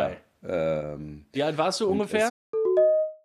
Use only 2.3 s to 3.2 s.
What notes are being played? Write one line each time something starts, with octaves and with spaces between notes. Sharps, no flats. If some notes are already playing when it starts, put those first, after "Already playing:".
A4
F#4
D#5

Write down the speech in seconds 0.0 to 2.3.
Geil. Ähm, Wie alt warst du und ungefähr?